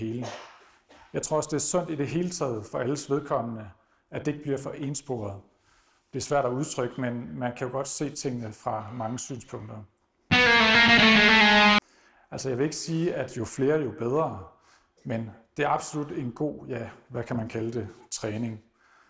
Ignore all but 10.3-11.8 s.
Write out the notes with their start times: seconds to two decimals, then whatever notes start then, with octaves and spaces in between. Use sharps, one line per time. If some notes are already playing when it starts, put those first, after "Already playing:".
10.32 B3
10.46 A#3
10.60 A3
10.74 A#3
10.88 A#3
10.98 G#3
11.02 A3
11.16 G#3
11.28 A3
11.40 G#3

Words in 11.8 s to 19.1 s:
Altså jeg vil ikke sige, at jo flere, jo bedre, men det er absolut en god, ja, hvad kan man kalde det, træning.